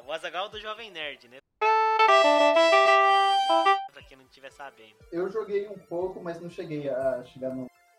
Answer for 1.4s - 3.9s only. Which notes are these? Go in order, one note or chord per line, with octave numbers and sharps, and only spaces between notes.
A4
A4
G4 E5
D4
D4
E4 E5
G4
G4
G5
E4
G4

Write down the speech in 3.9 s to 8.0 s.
Pra quem não estiver sabendo. Eu joguei um pouco, mas não cheguei a chegar no